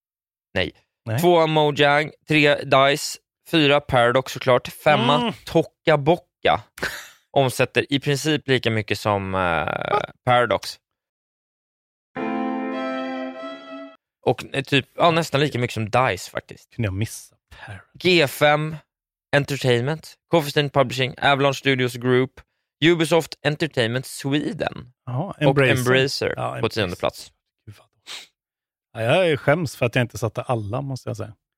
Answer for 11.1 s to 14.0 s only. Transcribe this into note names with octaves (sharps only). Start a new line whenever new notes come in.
A3 C4 E4 F4
E5 G5
C#4 E5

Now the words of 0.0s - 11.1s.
nej. Nej. tvåa Mojang, tre Dice, fyra Paradox såklart, femma Mm. Boca. Omsätter i princip lika mycket som eh, Paradox.